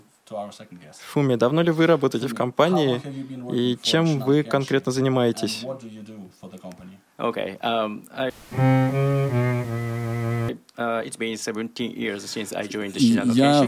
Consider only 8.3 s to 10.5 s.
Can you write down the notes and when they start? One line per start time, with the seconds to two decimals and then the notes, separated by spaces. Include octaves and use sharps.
8.54 C3
8.93 C#3
9.31 B2
9.70 A#2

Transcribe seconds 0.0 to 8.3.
Фуми, давно ли вы работаете в компании и чем вы конкретно занимаетесь? Um,